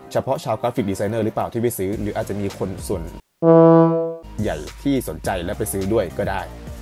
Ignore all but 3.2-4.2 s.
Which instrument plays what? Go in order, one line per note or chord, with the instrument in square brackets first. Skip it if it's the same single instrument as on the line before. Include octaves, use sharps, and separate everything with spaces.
[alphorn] E3